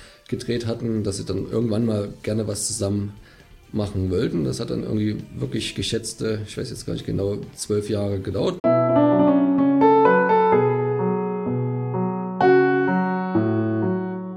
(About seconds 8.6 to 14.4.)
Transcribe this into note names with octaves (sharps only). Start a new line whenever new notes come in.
B2 E4
E4
D4
F#3
D4
C#4
C#3 C#4
A4
F#3 B4
A4
B2 G#4
F#3
B2
F#3
C#3 F#4
F#3
A2
F#3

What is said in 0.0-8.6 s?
gedreht hatten, dass sie dann irgendwann mal gerne was zusammen machen wollten. Das hat dann irgendwie wirklich geschätzte, ich weiß jetzt gar nicht genau, zwölf Jahre gedauert,